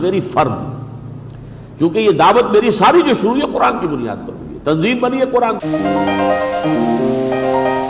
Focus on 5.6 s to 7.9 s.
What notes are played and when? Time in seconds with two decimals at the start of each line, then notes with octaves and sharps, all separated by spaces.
5.62 D#3 D#5
5.73 D#5
5.78 G2
5.85 C5 F5
5.96 F5 A#5
6.07 D#5 G5
6.18 C5 F5
6.30 D#5
6.41 C5
6.52 C5 F5
6.63 D#3 D#5 G5
6.75 A#2
6.86 A#2
6.98 C3
7.32 D#5 G5
7.43 C5 F5
7.54 F5 A#5
7.65 D#5 G5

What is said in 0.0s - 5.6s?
very firm کیونکہ یہ دعوت میری ساری جو شروع ہے قرآن کی بنیاد پر ہوئی ہے. تنظیم بنی ہے قرآن